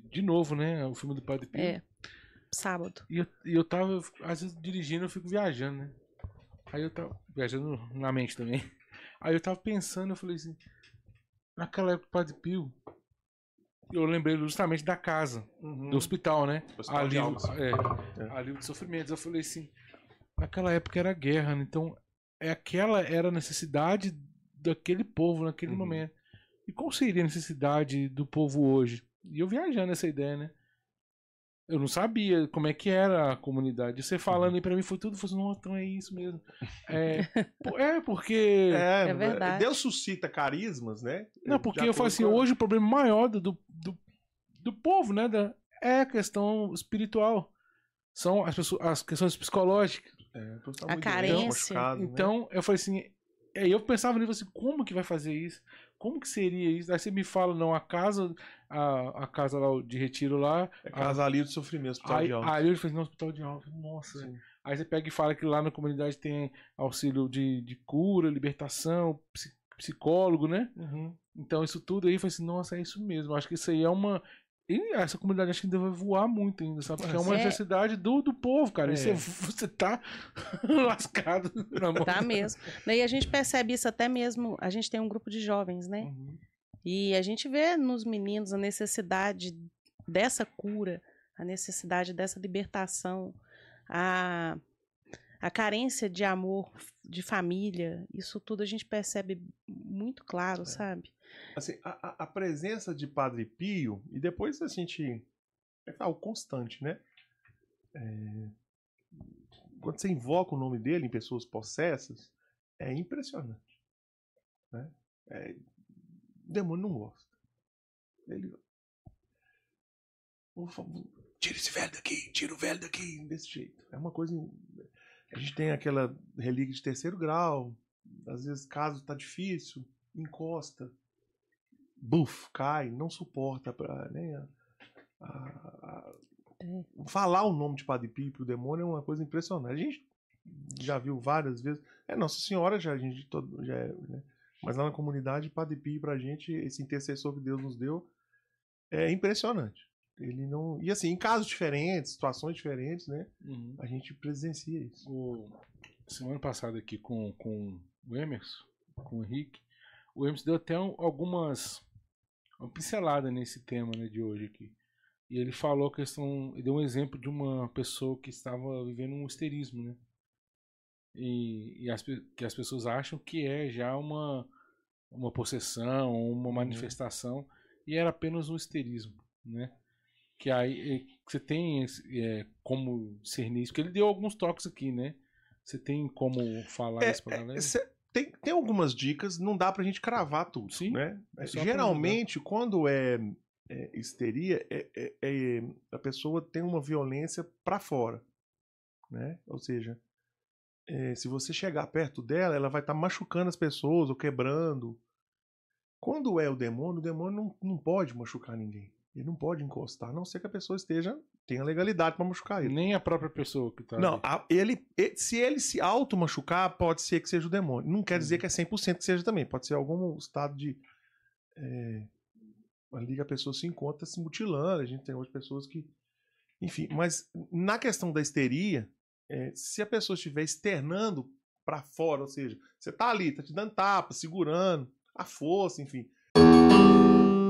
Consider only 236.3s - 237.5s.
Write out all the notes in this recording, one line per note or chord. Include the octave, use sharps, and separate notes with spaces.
E2 C#6
C#6
G3 C#6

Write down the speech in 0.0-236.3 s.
de novo, né? O filme do Padre Pio. É. Sábado. E eu, eu tava, às vezes, dirigindo, eu fico viajando, né? Aí eu tava. Viajando na mente também. Aí eu tava pensando, eu falei assim. Naquela época do Padre Pio, eu lembrei justamente da casa, uhum. do hospital, né? Hospital alívio, é, é. alívio de sofrimentos. Eu falei assim, naquela época era guerra, né? então é aquela era a necessidade daquele povo naquele uhum. momento. E qual seria a necessidade do povo hoje? E eu viajando essa ideia, né? Eu não sabia como é que era a comunidade. Você falando aí pra mim foi tudo, foi assim, não, então é isso mesmo. É, é porque. É, É verdade. Deus suscita carismas, né? Não, porque eu falo assim, hoje o problema maior do, do, do, do povo, né, da, é a questão espiritual. São as, pessoas, as questões psicológicas. É, estar A carência. doente, machucado, né? Então, eu falei assim, aí eu pensava nisso assim, como que vai fazer isso? Como que seria isso? Aí você me fala, não, a casa, a, a casa lá de retiro lá, É casalia de sofrimento, hospital aí, de alma. aí eu falei, não, hospital de alma, nossa. Sim. Aí você pega e fala que lá na comunidade tem auxílio de, de cura, libertação, psi- psicólogo, né? Uhum. Então isso tudo aí, eu falei assim, nossa, é isso mesmo. Acho que isso aí é uma. E essa comunidade acho que ainda vai voar muito ainda, sabe? Porque é uma É. necessidade do, do povo, cara. E É. você, você tá lascado na mão. Tá mesmo. Daí a gente percebe isso até mesmo. A gente tem um grupo de jovens, né? Uhum. E a gente vê nos meninos a necessidade dessa cura, a necessidade dessa libertação, a, a carência de amor, de família. Isso tudo a gente percebe muito claro, sabe? Assim, a, a- a presença de Padre Pio, e depois a gente. É algo constante, né? É, quando você invoca o nome dele em pessoas possessas, é impressionante. Né? É, o demônio não gosta. Ele. Por favor, Tira esse velho daqui, tira o velho daqui, desse jeito. É uma coisa. A gente tem aquela relíquia de terceiro grau, às vezes caso tá difícil, encosta, buf, cai, não suporta pra, né, a- a- a- falar o nome de Padre Pio pro demônio é uma coisa impressionante. A gente já viu várias vezes. É Nossa Senhora já a gente todo, já é, né? mas lá na comunidade Padre Pio pra gente esse intercessor que Deus nos deu é impressionante. Ele não e assim em casos diferentes, situações diferentes, né? Uhum. A gente presencia isso. O, semana passada aqui com, com o Emerson, com o Henrique, o Emerson deu até um- algumas. Uma pincelada nesse tema né, de hoje aqui. E ele falou a questão. Ele deu um exemplo de uma pessoa que estava vivendo um histerismo, né? E, e as, que as pessoas acham que é já uma, uma possessão, uma manifestação, e era apenas um histerismo, né? Que aí eh, você tem é, como discernir isso, porque ele deu alguns toques aqui, né? Você tem como falar É, isso pra galera? Cê- tem, tem algumas dicas, não dá pra gente cravar tudo, Sim, né? é Geralmente, quando é, é histeria, é- é- é- a pessoa tem uma violência pra fora, né? Ou seja, é, se você chegar perto dela, ela vai estar machucando as pessoas ou quebrando. Quando é o demônio, o demônio não, não pode machucar ninguém. Ele não pode encostar, a não ser que a pessoa esteja tenha legalidade pra machucar ele. Nem a própria pessoa que tá. Não, a- ele, se ele se auto-machucar, pode ser que seja o demônio. Não quer dizer que é 100% que seja também. Pode ser algum estado de. É, ali que a pessoa se encontra se mutilando. A gente tem outras pessoas que. Enfim, mas na questão da histeria, é, se a pessoa estiver externando pra fora, ou seja, você tá ali, tá te dando tapa, segurando, a força, enfim.